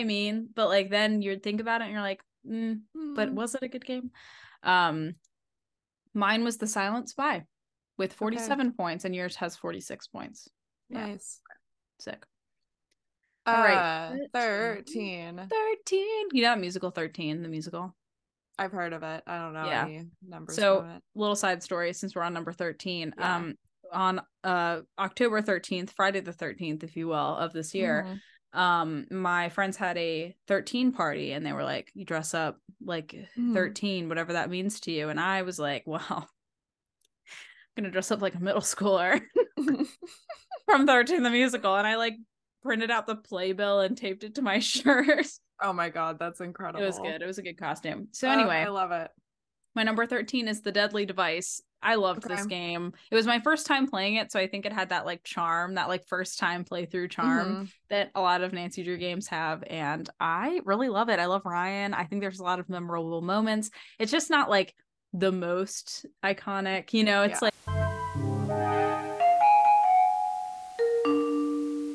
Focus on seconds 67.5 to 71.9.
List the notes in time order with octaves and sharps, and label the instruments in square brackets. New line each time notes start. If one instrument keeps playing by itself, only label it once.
[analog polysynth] G1 F#2 A4 E5 C6 G6
B5
G#2 C#3 G4
D#4 G#4 D#5 F#5 G5 A5
[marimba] F5
G#5
G#5
F#5
A#4
D4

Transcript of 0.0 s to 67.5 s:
I mean? But like then you'd think about it and you're like, mm, but Mm. was it a good game? Um, mine was The Silent Spy with 47 points, and yours has 46 points. yeah. nice. Sick. All All right. right, 13. 13. You know musical 13, the musical? I've heard of it. I don't know Yeah. any numbers So-. Little side story since we're on number 13. Yeah. Um, on uh October 13th, Friday the 13th, if you will, of this year, Mhm. um my friends had a 13 party and they were like you dress up like Mhm. 13 whatever that means to you and i was like well i'm gonna dress up like a middle schooler from 13 the musical and i like printed out the playbill and taped it to my shirt oh my god, that's incredible it was good it was a good costume so Uh, anyway I love it. my number 13 is the deadly device i loved this game it was my first time playing it so i think it had that like charm that like first time playthrough charm Mhm. that a lot of Nancy Drew games have. And I really love it. I love Ryan. I think there's a lot of memorable moments. It's just not like the most iconic, you know, it's Yeah.